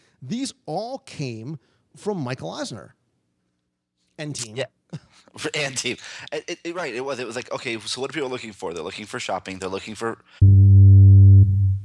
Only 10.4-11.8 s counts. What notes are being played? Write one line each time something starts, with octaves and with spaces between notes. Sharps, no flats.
G2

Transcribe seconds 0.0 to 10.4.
These all came from Michael Eisner and team. Yeah. and team. It, it, right, it was. It was like okay. So what are people looking for? They're looking for shopping. They're looking for.